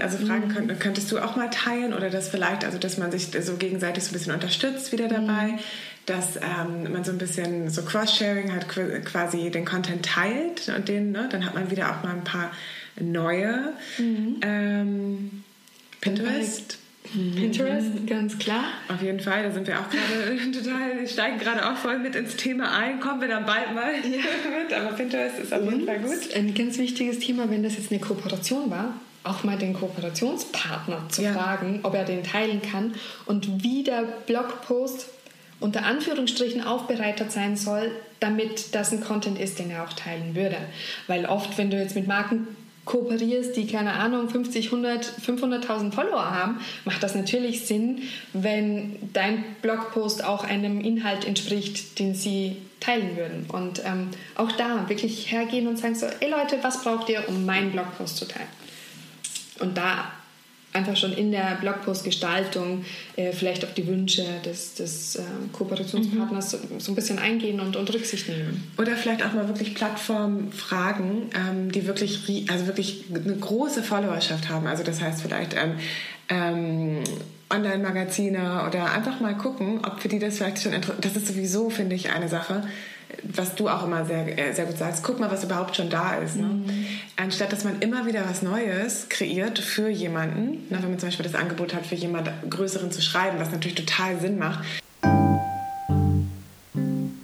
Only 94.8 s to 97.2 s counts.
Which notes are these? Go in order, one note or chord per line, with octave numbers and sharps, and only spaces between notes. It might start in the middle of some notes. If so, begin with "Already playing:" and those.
G2 D#3 G#3 C#4 E4 G5
F#2 D3 G3
D3 G3 C4